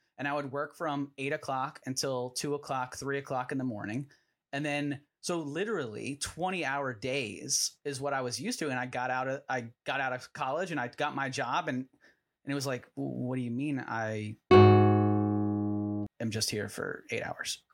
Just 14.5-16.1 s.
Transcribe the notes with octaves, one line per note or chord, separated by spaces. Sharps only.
G#2 F#4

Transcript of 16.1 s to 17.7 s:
am just here for eight hours?